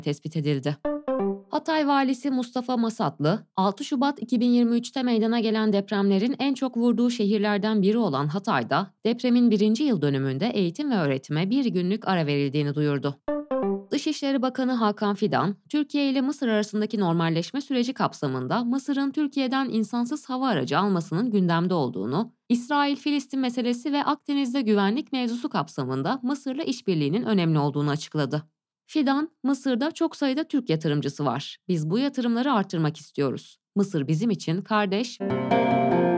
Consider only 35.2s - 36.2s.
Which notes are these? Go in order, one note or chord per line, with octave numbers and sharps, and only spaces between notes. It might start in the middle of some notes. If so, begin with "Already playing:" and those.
Already playing: G3 A#3 C4
C3
C3 A#3
C3
F3 A#3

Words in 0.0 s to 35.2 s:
tespit edildi. Hatay valisi Mustafa Masatlı, 6 Şubat 2023'te meydana gelen depremlerin en çok vurduğu şehirlerden biri olan Hatay'da depremin birinci yıl dönümünde eğitim ve öğretime bir günlük ara verildiğini duyurdu. Dışişleri Bakanı Hakan Fidan, Türkiye ile Mısır arasındaki normalleşme süreci kapsamında Mısır'ın Türkiye'den insansız hava aracı almasının gündemde olduğunu, İsrail-Filistin meselesi ve Akdeniz'de güvenlik mevzusu kapsamında Mısır'la işbirliğinin önemli olduğunu açıkladı. Fidan, Mısır'da çok sayıda Türk yatırımcısı var. Biz bu yatırımları artırmak istiyoruz. Mısır bizim için kardeş